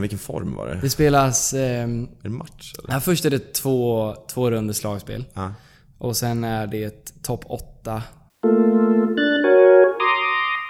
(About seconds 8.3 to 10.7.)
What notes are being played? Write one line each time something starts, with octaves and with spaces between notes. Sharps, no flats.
A3 A#3 F4 A4
D4 F#6 A6
F#4 A#4 C#5 G#5
A#5 C6 D6 D#6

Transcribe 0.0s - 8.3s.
Vilken form var det? Det spelas... ehm, Är det match eller? här först är det två, två runder slagspel. Ja, Och sen är det topp 8